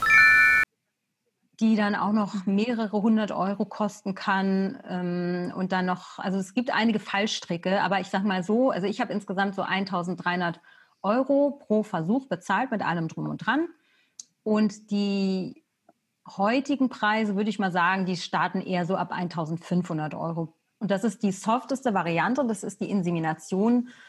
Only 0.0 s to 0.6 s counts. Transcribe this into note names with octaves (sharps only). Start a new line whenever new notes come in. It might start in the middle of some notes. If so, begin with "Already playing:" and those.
E6 F#6 A6 C#7 D7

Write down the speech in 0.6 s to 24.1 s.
die dann auch noch mehrere hundert Euro kosten kann ähm, und dann noch, also es gibt einige Fallstricke, aber ich sag mal so, also ich habe insgesamt so 1300 Euro pro Versuch bezahlt mit allem drum und dran und die heutigen Preise, würde ich mal sagen, die starten eher so ab 1500 Euro. Und das ist die softeste Variante, das ist die Insemination